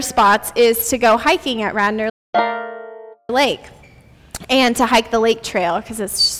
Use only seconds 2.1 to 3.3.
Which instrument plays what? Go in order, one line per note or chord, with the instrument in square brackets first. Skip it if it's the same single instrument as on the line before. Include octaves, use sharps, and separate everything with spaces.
[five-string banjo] A3 A#4 [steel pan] D5 F5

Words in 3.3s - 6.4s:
Lake and to hike the lake trail because it's